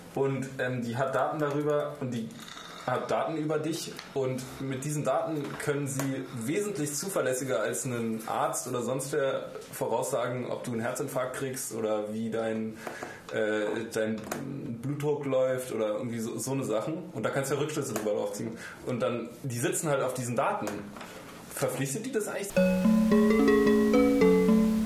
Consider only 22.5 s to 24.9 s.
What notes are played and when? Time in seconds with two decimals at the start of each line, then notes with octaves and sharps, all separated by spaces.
22.57 F#3 C#5
22.85 A3
23.12 A3 G#4
23.30 A4
23.39 C#4
23.48 G#4
23.66 A3 G#4
23.94 C#4 B4
24.21 F#3 A4
24.48 A3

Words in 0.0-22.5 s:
und ähm, die hat Daten darüber und die hat Daten über dich und mit diesen Daten können sie wesentlich zuverlässiger als ein Arzt oder sonst wer voraussagen, ob du einen Herzinfarkt kriegst oder wie dein, äh, dein Blutdruck läuft oder irgendwie so, so eine Sachen. Und da kannst du ja Rückschlüsse drüber drauf ziehen. Und dann, die sitzen halt auf diesen Daten. Verpflichtet die das eigentlich